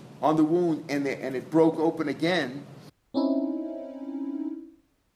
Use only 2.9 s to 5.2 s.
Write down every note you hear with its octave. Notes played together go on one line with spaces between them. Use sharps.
C4 C#4 D#4 E4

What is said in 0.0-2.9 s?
on the wound and and it broke open again.